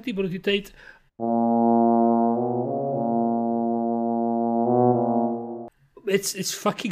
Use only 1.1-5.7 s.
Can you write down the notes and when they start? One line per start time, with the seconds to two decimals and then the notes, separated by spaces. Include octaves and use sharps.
1.22 A#2
2.36 B2
2.65 C#3
2.93 A#2
4.66 B2
4.94 A#2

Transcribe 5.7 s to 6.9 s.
it's, it's fucking